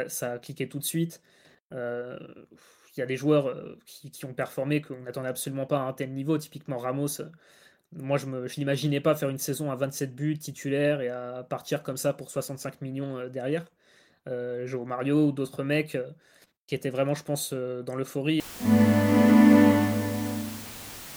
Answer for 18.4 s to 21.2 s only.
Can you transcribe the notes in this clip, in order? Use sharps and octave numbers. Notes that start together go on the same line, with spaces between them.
G#2 A3 B3 D4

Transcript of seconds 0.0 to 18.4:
a, cliqué tout de suite. Il y a des joueurs euh, qui, ont performé qu'on n'attendait absolument pas à un tel niveau. Typiquement Ramos, euh, moi je ne l'imaginais pas faire une saison à 27 buts titulaire et à partir comme ça pour 65 millions euh, derrière. Joe Mario ou d'autres mecs qui étaient vraiment, je pense, dans l'euphorie.